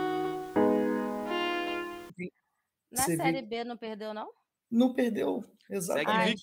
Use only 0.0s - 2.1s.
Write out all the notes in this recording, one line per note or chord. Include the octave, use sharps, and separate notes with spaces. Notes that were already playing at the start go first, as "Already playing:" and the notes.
Already playing: D#3 F#4
G#3 B3 D#4 G#4
F4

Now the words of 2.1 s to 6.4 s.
Tem, Na Série vê... B não perdeu, não? Não perdeu, exatamente.